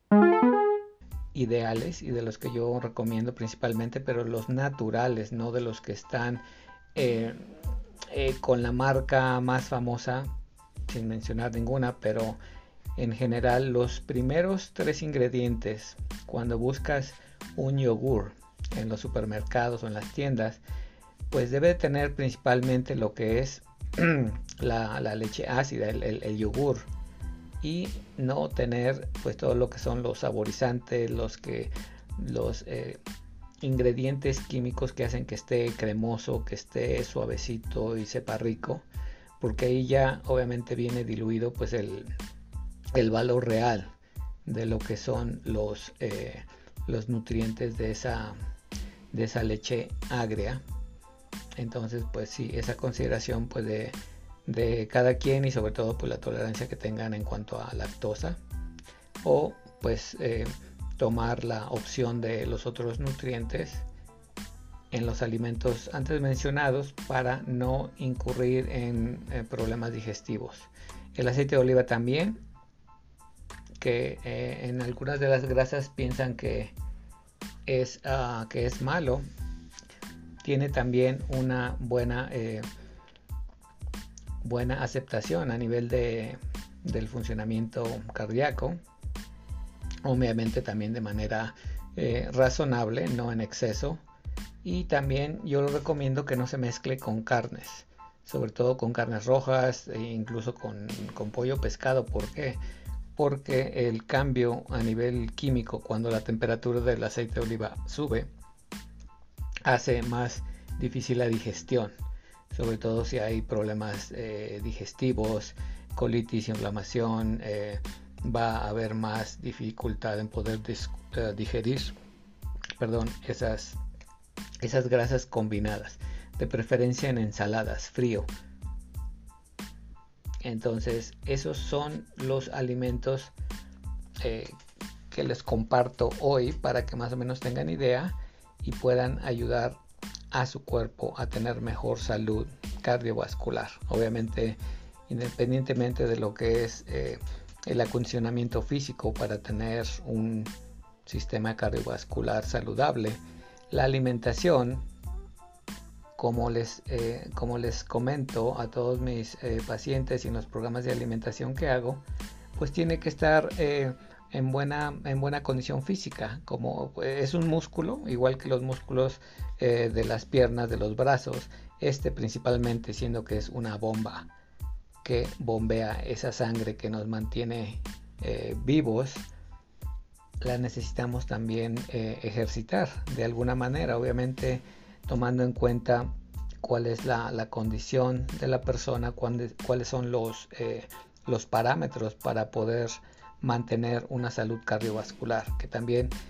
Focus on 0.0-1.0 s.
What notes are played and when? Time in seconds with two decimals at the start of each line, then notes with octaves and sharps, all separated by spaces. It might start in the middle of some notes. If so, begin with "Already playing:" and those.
0.11 G#3
0.22 F4
0.32 A4
0.42 B3
0.53 G#4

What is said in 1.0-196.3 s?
ideales y de los que yo recomiendo principalmente, pero los naturales, no de los que están eh, eh, con la marca más famosa sin mencionar ninguna, pero en general los primeros tres ingredientes cuando buscas un yogur en los supermercados o en las tiendas, pues debe tener principalmente lo que es la, leche ácida, el, yogur, y no tener pues todo lo que son los saborizantes, los que los eh, ingredientes químicos que hacen que esté cremoso, que esté suavecito y sepa rico porque ahí ya obviamente viene diluido pues el, valor real de lo que son los, eh, los nutrientes de esa, de esa leche agria. Entonces pues sí, esa consideración pues de, cada quien y sobre todo pues la tolerancia que tengan en cuanto a lactosa o pues eh, tomar la opción de los otros nutrientes en los alimentos antes mencionados para no incurrir en, problemas digestivos. El aceite de oliva también, que eh, en algunas de las grasas piensan que es, ah, que es malo, tiene también una buena, eh, buena aceptación a nivel de, del funcionamiento cardíaco, obviamente también de manera eh, razonable, no en exceso y también yo lo recomiendo que no se mezcle con carnes, sobre todo con carnes rojas e incluso con, con pollo pescado. ¿Por qué? Porque el cambio a nivel químico cuando la temperatura del aceite de oliva sube hace más difícil la digestión, sobre todo si hay problemas eh, digestivos, colitis, inflamación, eh, va a haber más dificultad en poder eh, digerir perdón, esas esas grasas combinadas, de preferencia en ensaladas, frío. Entonces, esos son los alimentos que les comparto hoy para que más o menos tengan idea y puedan ayudar a su cuerpo a tener mejor salud cardiovascular. Obviamente, independientemente de lo que es eh, el acondicionamiento físico para tener un sistema cardiovascular saludable, la alimentación, como les, eh, como les comento a todos mis eh, pacientes y en los programas de alimentación que hago, pues tiene que estar en, buena, en buena condición física. Como es un músculo, igual que los músculos de las piernas, de los brazos, este principalmente siendo que es una bomba que bombea esa sangre que nos mantiene vivos la necesitamos también eh, ejercitar de alguna manera, obviamente tomando en cuenta cuál es la, condición de la persona, cuáles son los, eh, los parámetros para poder mantener una salud cardiovascular, que también